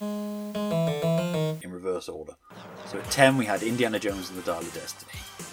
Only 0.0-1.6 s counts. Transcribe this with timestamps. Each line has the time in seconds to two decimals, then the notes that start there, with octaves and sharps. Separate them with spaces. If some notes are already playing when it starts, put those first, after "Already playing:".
Already playing: G#3
0.55 G#3
0.71 E3
0.87 D3
1.02 E3
1.18 F3
1.34 D#3